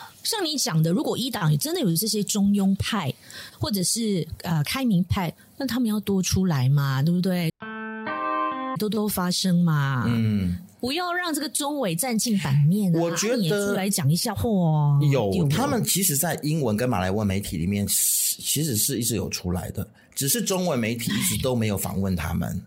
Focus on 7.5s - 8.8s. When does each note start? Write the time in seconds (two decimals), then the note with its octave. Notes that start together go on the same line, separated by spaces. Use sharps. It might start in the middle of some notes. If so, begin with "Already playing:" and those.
7.62 A3
8.07 D#4 G4 C5
8.52 C4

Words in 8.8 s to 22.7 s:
多多发声嘛。嗯。不要让这个中委占尽版面，啊。我觉得出来讲一下话，有他们其实，在英文跟马来文媒体里面，其实是一直有出来的，只是中文媒体一直都没有访问他们。